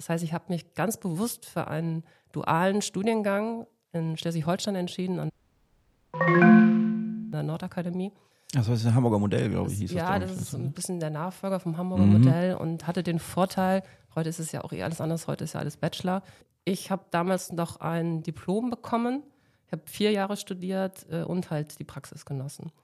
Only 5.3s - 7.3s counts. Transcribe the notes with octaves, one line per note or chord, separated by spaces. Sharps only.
D#3
E3
F4
F3
A3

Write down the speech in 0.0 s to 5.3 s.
Das heißt, ich habe mich ganz bewusst für einen dualen Studiengang in Schleswig-Holstein entschieden, an